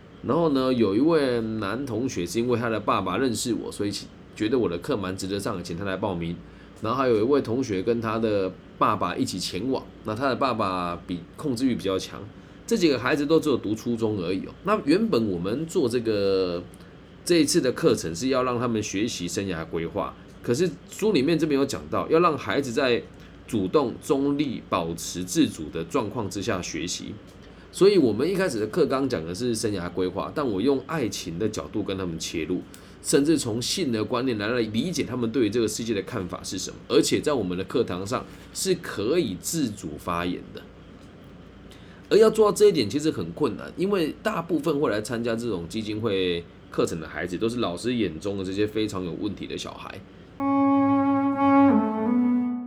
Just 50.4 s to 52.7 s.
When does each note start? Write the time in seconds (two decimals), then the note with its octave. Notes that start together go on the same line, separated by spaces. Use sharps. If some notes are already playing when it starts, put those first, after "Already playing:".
Already playing: C#4
51.37 C#4
51.71 A3
52.06 B3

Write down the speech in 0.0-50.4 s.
然后呢，有一位男同学是因为他的爸爸认识我，所以请。觉得我的课蛮值得上，请他来报名。然后还有一位同学跟他的爸爸一起前往，那他的爸爸比控制欲比较强。这几个孩子都只有读初中而已哦。那原本我们做这个这一次的课程是要让他们学习生涯规划，可是书里面这边有讲到，要让孩子在主动、中立、保持自主的状况之下学习。所以我们一开始的课纲讲的是生涯规划，但我用爱情的角度跟他们切入。甚至从性的观念来来理解他们对于这个世界的看法是什么，而且在我们的课堂上是可以自主发言的。而要做到这一点其实很困难，因为大部分会来参加这种基金会课程的孩子都是老师眼中的这些非常有问题的小孩。